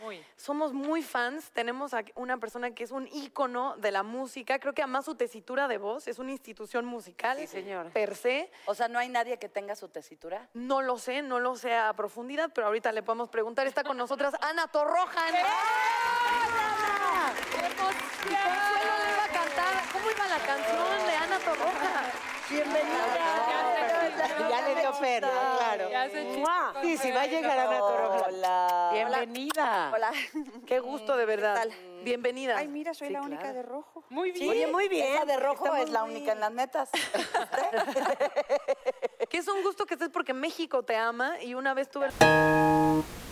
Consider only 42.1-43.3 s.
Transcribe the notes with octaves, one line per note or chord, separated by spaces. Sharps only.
D#3 G#5